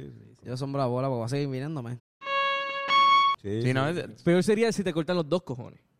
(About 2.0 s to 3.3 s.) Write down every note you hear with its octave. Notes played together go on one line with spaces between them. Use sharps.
C#5
C#6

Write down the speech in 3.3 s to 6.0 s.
Sí, Sí, sí. no, es- Peor sería si te cortan los dos cojones.